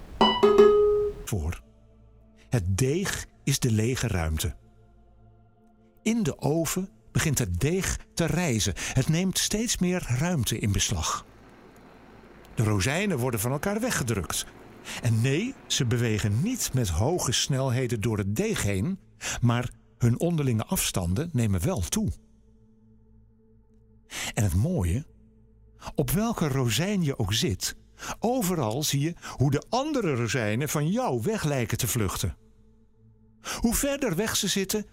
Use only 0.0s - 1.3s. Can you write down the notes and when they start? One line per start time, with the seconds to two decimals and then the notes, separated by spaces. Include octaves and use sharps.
0.21 B5
0.43 G#4
0.58 G#4